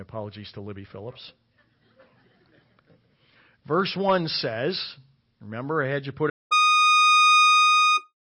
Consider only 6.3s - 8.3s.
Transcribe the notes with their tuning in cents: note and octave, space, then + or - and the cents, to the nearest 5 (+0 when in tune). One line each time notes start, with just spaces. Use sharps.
D#6 -10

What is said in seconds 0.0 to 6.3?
apologies to Libby Phillips. Verse 1 says, Remember, I had you put